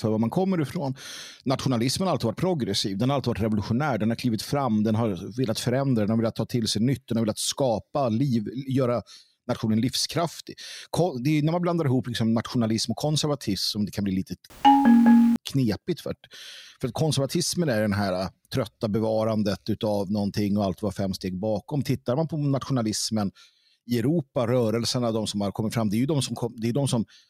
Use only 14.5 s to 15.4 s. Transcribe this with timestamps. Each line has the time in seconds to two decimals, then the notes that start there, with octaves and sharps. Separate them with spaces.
14.65 C#4 G#5
14.85 A#3
15.06 A#3